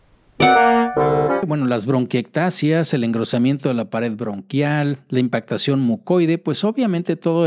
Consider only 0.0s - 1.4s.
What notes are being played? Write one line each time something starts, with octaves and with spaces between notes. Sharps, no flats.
F#2 B2 C4 D5 F#5
A#3
C2 D3
F3 G3 C#4